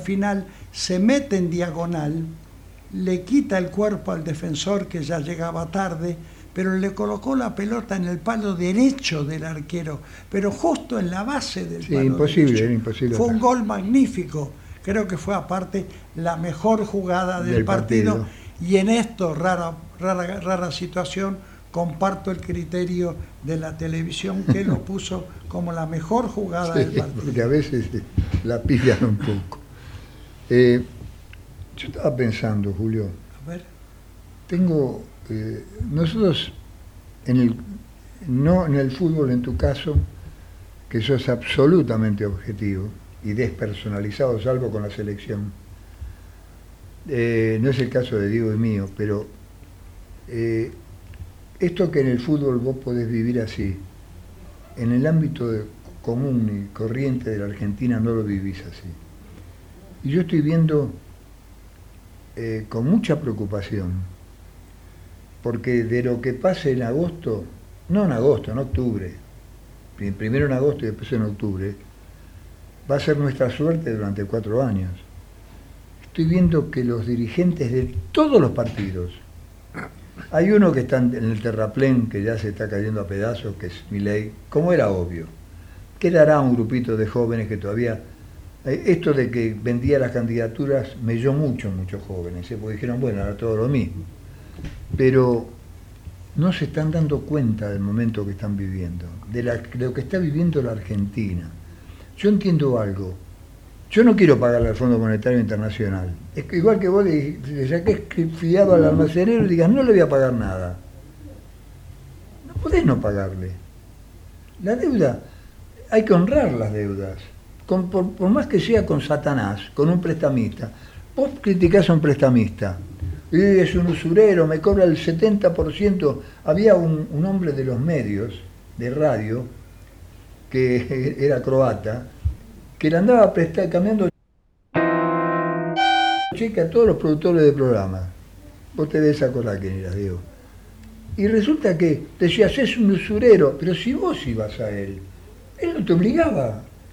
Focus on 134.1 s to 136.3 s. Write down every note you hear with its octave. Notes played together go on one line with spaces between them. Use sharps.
E3 F3 C4 D#4 E4 D#5
F#5 G5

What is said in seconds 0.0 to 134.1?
final, se mete en diagonal, le quita el cuerpo al defensor que ya llegaba tarde, pero le colocó la pelota en el palo derecho del arquero, pero justo en la base del sí, palo imposible, derecho. imposible. Fue un gol magnífico. Creo que fue aparte la mejor jugada del, partido. y en esto, rara, rara, rara situación, comparto el criterio de la televisión que lo puso como la mejor jugada del partido. Porque a veces eh, la pillan un poco. Eh, yo estaba pensando, Julio. A ver. Tengo. Eh, nosotros, en el, no en el fútbol, en tu caso, que sos absolutamente objetivo y despersonalizado, salvo con la selección. no es el caso de Diego y mío, pero esto que en el fútbol vos podés vivir así, en el ámbito común y corriente de la Argentina no lo vivís así. Y yo estoy viendo eh, con mucha preocupación, porque de lo que pase en agosto, no en agosto, en octubre, primero en agosto y después en octubre, va a ser nuestra suerte durante cuatro años. Estoy viendo que los dirigentes de todos los partidos, hay uno que está en el terraplén, que ya se está cayendo a pedazos, que es ley, como era obvio. Quedará un grupito de jóvenes que todavía... Eh, esto de que vendía las candidaturas me dio mucho, muchos jóvenes, ¿eh? porque dijeron, bueno, era todo lo mismo. Pero no se están dando cuenta del momento que están viviendo, de, de lo que está viviendo la Argentina. Yo entiendo algo, yo no quiero pagarle al Fondo Monetario Internacional. Es que igual que vos le, saques fiado al almacenero y digas, no le voy a pagar nada. No podés no pagarle. La deuda, hay que honrar las deudas. por, más que sea con Satanás, con un prestamista. Vos criticás a un prestamista. Es un usurero, me cobra el 70%. Había un, un hombre de los medios, de radio, que era croata, que le andaba prestar, cambiando